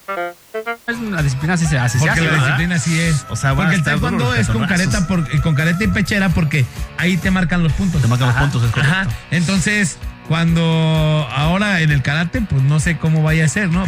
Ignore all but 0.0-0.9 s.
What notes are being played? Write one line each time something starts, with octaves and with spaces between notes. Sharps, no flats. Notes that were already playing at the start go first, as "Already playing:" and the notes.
G3
F3
A3
A#3